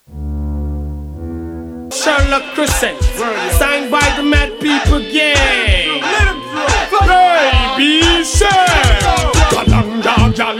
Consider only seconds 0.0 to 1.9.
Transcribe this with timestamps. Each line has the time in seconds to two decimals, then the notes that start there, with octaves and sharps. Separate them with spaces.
0.10 D2
1.14 E2